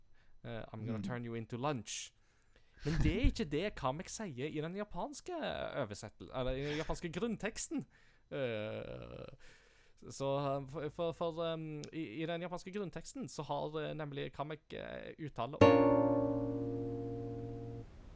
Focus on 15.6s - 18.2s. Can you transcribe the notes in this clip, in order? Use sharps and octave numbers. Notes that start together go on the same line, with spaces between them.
A#2 C#4 D4 F4 A#4 C#5